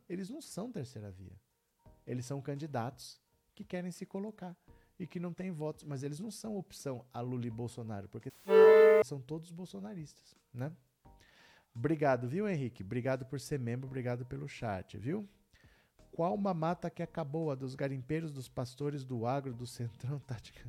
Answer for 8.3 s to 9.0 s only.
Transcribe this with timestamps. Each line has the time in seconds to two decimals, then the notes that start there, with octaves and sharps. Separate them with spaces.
8.48 G3 A4
8.64 G#3